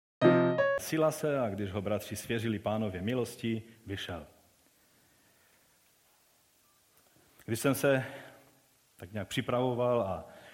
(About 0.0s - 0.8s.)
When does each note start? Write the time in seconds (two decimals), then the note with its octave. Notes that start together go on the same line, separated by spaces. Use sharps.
0.21 C3 F3 D#5
0.58 C#5